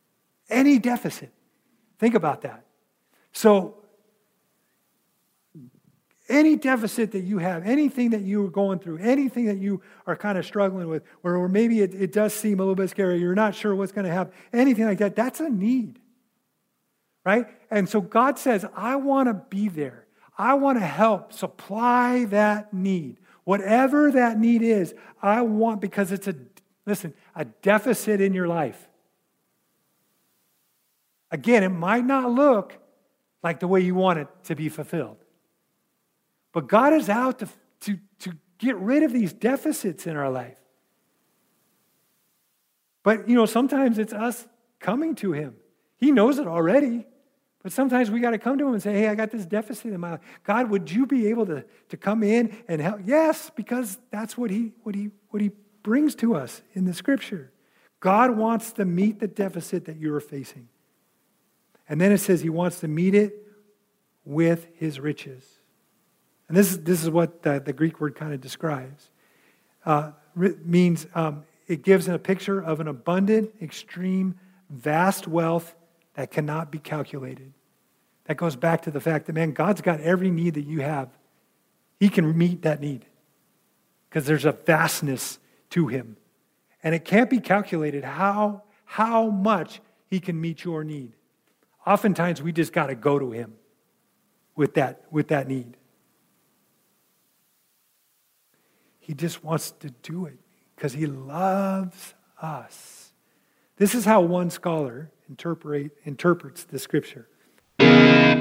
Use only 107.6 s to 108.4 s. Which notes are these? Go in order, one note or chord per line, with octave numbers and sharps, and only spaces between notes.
C#3 E3 B3 D#4 A#4 F5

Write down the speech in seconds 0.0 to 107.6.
Any deficit. Think about that. So, any deficit that you have, anything that you are going through, anything that you are kind of struggling with, or, maybe it, it does seem a little bit scary, you're not sure what's going to happen, anything like that, that's a need. Right? And so God says, I want to be there. I want to help supply that need. Whatever that need is, I want, because it's a, listen, a deficit in your life. Again, it might not look like the way you want it to be fulfilled. But God is out to, to, to get rid of these deficits in our life. But, you know, sometimes it's us coming to Him. He knows it already. But sometimes we got to come to Him and say, hey, I got this deficit in my life. God, would you be able to, to come in and help? Yes, because that's what he, what, he, what he brings to us in the Scripture. God wants to meet the deficit that you are facing. And then it says He wants to meet it with His riches. And this is, this is what the, the Greek word kind of describes. Uh, means um, it gives a picture of an abundant, extreme, vast wealth that cannot be calculated. That goes back to the fact that, man, God's got every need that you have. He can meet that need because there's a vastness to Him. And it can't be calculated how, how much He can meet your need. Oftentimes, we just got to go to Him with that, with that need. He just wants to do it because he loves us. This is how one scholar interpret, interprets the scripture.